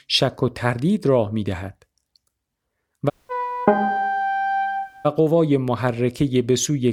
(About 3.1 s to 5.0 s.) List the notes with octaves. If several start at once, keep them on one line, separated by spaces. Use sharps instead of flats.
B4
G#3 G5